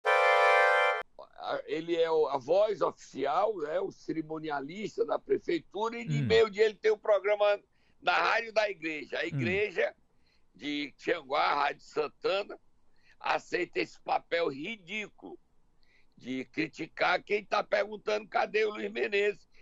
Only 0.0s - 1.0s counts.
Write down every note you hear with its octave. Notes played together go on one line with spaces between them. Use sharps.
A4 B4 C5 D5 F5 G5